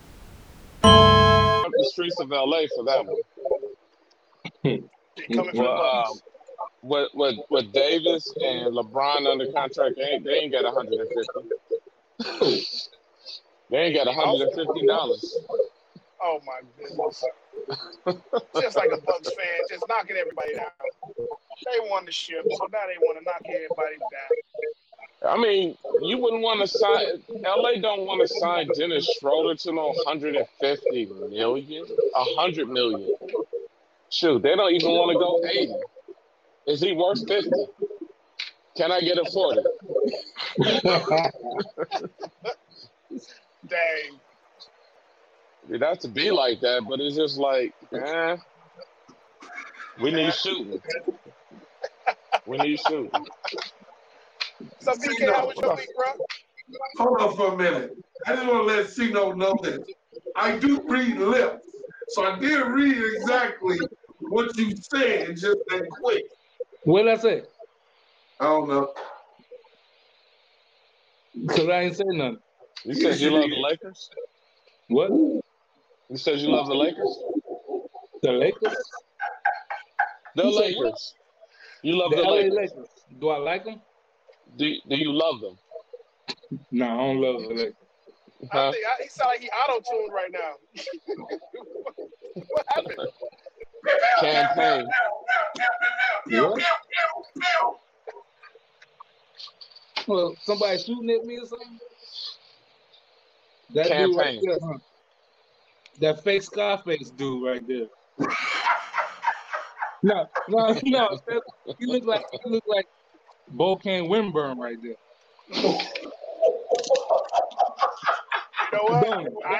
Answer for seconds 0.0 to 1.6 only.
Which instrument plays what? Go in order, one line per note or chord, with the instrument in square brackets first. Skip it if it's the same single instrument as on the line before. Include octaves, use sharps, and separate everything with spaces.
[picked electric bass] C#2 G2 A3 [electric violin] A4 G#5 [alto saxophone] E5 [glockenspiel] C6 G7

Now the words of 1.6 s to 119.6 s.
up the streets of LA for that one. Well, Bucks. Uh, with, with, with Davis and LeBron under contract, they ain't, they ain't got 150. They ain't got 150 dollars. Oh my goodness! just like a Bucks fan, just knocking everybody down. They won the ship, so now they want to knock everybody down. I mean, you wouldn't want to sign. LA don't want to sign Dennis Schroeder to no 150 million, 100 million. Shoot, they don't even want to go 80. Is he worth 50? Can I get a 40? Dang. It have to be like that, but it's just like, eh, we need shooting. We need shooting. So BK, how was your week, bro? Hold on for a minute. I just want to let Cino know this. I do read lips, so I did read exactly what you said just that quick. What did I say? I don't know. Because I ain't saying nothing. You said you love the Lakers? What? You said you love the Lakers? The Lakers? The You? Lakers. You love The the Lakers. Lakers. Do I like them? Do, do you love them? No, I don't love the Lakers. I Huh? think I, he sound like he auto-tuned right now. what happened? Campaign. What? Well, somebody shooting at me or something? That dude right Campaign. there, huh? That fake Scarface dude right there. No, no, no. that- He look like he look like Bokeem Woodbine right there. You know what? Don't? I